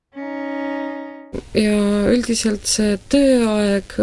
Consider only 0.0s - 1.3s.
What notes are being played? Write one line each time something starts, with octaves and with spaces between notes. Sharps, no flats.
C#4 D#4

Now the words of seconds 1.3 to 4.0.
ja üldiselt see tööaeg,